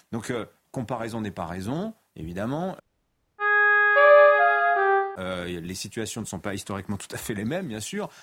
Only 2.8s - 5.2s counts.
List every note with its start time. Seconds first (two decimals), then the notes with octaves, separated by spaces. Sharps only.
3.40 G#4
3.96 D5
4.39 F5
4.76 G4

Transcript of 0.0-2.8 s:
Donc, euh, comparaison n'est pas raison. Évidemment.